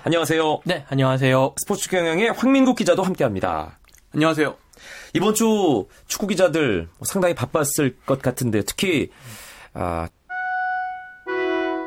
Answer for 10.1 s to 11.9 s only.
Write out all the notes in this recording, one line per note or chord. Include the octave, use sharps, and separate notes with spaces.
F#5
E4 F#4 B4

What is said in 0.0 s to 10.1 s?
안녕하세요. 네 안녕하세요. 스포츠 경영의 황민국 기자도 함께합니다. 안녕하세요. 이번 주 축구 기자들 상당히 바빴을 것 같은데 특히 아,